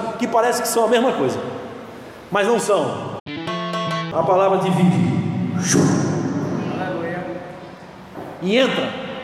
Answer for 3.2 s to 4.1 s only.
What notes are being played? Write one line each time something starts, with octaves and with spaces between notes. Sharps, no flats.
D3
E3
F3 A3
A3
E3 A3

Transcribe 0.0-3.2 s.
que parece que são a mesma coisa. Mas não são.